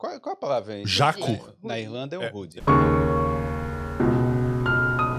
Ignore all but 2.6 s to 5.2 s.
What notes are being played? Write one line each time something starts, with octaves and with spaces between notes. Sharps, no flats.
D#2 C#3 C#6
C#2 B2
F6
D#6